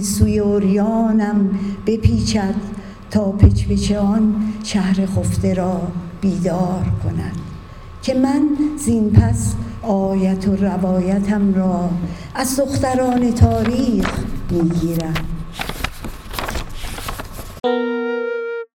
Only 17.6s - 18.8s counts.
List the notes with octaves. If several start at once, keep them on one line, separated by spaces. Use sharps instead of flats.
B3 A#4